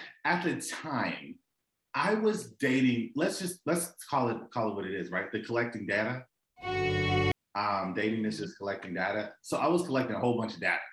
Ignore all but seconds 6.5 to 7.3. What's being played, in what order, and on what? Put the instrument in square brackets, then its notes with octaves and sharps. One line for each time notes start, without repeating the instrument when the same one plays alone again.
[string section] G1 F#2 D3 F#4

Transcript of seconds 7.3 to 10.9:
Um, dating is just collecting data. So I was collecting a whole bunch of data.